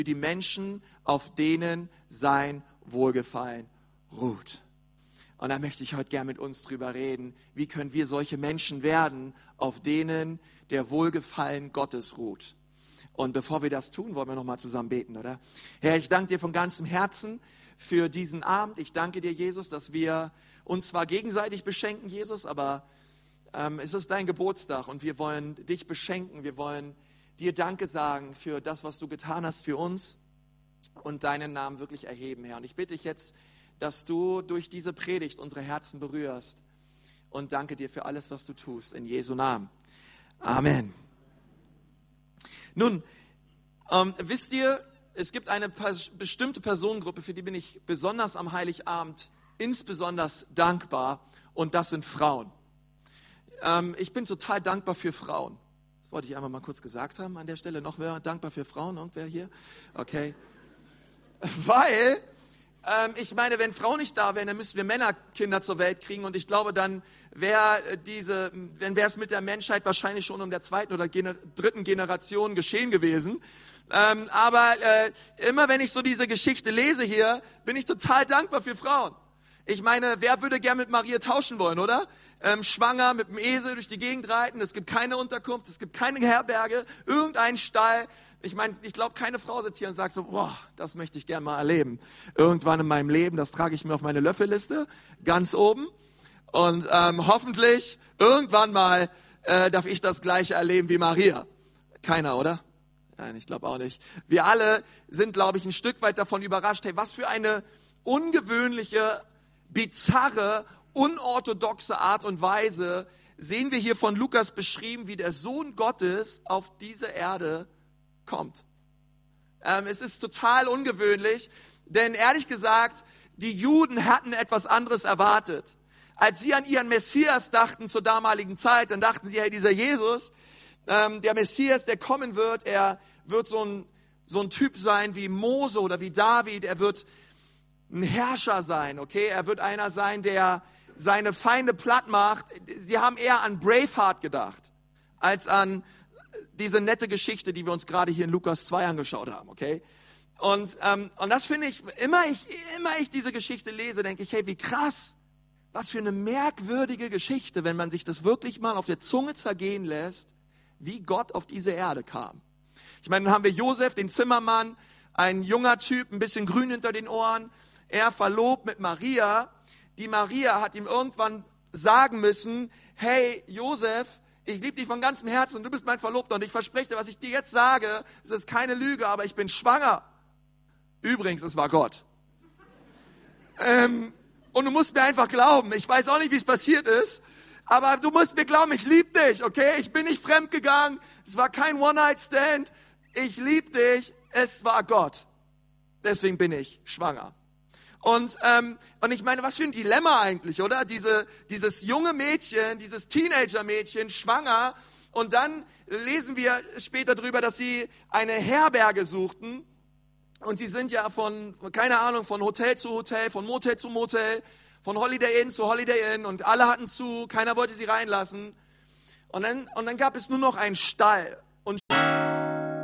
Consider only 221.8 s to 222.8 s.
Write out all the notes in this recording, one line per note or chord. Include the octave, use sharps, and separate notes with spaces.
D#3 A#3 C#4 F#4 E5 A#5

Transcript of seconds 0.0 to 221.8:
die Menschen, auf denen sein Wohlgefallen ruht. Und da möchte ich heute gern mit uns drüber reden. Wie können wir solche Menschen werden, auf denen der Wohlgefallen Gottes ruht? Und bevor wir das tun, wollen wir noch mal zusammen beten, oder? Herr, ich danke dir von ganzem Herzen für diesen Abend. Ich danke dir, Jesus, dass wir uns zwar gegenseitig beschenken, Jesus, aber ähm, es ist dein Geburtstag und wir wollen dich beschenken. Wir wollen dir Danke sagen für das, was du getan hast für uns und deinen Namen wirklich erheben, Herr. Und ich bitte dich jetzt, dass du durch diese Predigt unsere Herzen berührst. Und danke dir für alles, was du tust. In Jesu Namen. Amen. Nun, ähm, wisst ihr, es gibt eine bestimmte Personengruppe, für die bin ich besonders am Heiligabend insbesondere dankbar. Und das sind Frauen. Ähm, ich bin total dankbar für Frauen. Das wollte ich einmal mal kurz gesagt haben an der Stelle. Noch wer dankbar für Frauen? Irgendwer hier? Okay. Weil ähm, ich meine, wenn Frauen nicht da wären, dann müssten wir Männerkinder zur Welt kriegen. Und ich glaube, dann wäre äh, diese, wenn wäre es mit der Menschheit wahrscheinlich schon um der zweiten oder gener dritten Generation geschehen gewesen. Ähm, aber äh, immer wenn ich so diese Geschichte lese hier, bin ich total dankbar für Frauen. Ich meine, wer würde gern mit Maria tauschen wollen, oder? Ähm, schwanger, mit dem Esel durch die Gegend reiten, es gibt keine Unterkunft, es gibt keine Herberge, irgendein Stall. Ich meine, ich glaube, keine Frau sitzt hier und sagt so, boah, das möchte ich gern mal erleben. Irgendwann in meinem Leben, das trage ich mir auf meine Löffelliste, ganz oben. Und ähm, hoffentlich irgendwann mal äh, darf ich das gleiche erleben wie Maria. Keiner, oder? Nein, ich glaube auch nicht. Wir alle sind, glaube ich, ein Stück weit davon überrascht. Hey, was für eine ungewöhnliche bizarre, unorthodoxe Art und Weise sehen wir hier von Lukas beschrieben, wie der Sohn Gottes auf diese Erde kommt. Ähm, es ist total ungewöhnlich, denn ehrlich gesagt, die Juden hatten etwas anderes erwartet. Als sie an ihren Messias dachten zur damaligen Zeit, dann dachten sie, hey, dieser Jesus, ähm, der Messias, der kommen wird, er wird so ein so ein Typ sein wie Mose oder wie David. Er wird ein Herrscher sein, okay? Er wird einer sein, der seine Feinde platt macht. Sie haben eher an Braveheart gedacht, als an diese nette Geschichte, die wir uns gerade hier in Lukas 2 angeschaut haben, okay? Und, ähm, und das finde ich, immer ich, immer ich diese Geschichte lese, denke ich, hey, wie krass, was für eine merkwürdige Geschichte, wenn man sich das wirklich mal auf der Zunge zergehen lässt, wie Gott auf diese Erde kam. Ich meine, dann haben wir Josef, den Zimmermann, ein junger Typ, ein bisschen grün hinter den Ohren. Er verlobt mit Maria. Die Maria hat ihm irgendwann sagen müssen, hey Josef, ich liebe dich von ganzem Herzen und du bist mein Verlobter und ich verspreche dir, was ich dir jetzt sage, es ist keine Lüge, aber ich bin schwanger. Übrigens, es war Gott. Ähm, und du musst mir einfach glauben. Ich weiß auch nicht, wie es passiert ist. Aber du musst mir glauben, ich liebe dich, okay? Ich bin nicht fremdgegangen. Es war kein One-Night-Stand. Ich liebe dich. Es war Gott. Deswegen bin ich schwanger. Und, ähm, und ich meine, was für ein Dilemma eigentlich, oder? Diese, dieses junge Mädchen, dieses Teenager-Mädchen, schwanger. Und dann lesen wir später drüber, dass sie eine Herberge suchten. Und sie sind ja von, keine Ahnung, von Hotel zu Hotel, von Motel zu Motel, von Holiday Inn zu Holiday Inn und alle hatten zu, keiner wollte sie reinlassen. Und dann, und dann gab es nur noch einen Stall. Und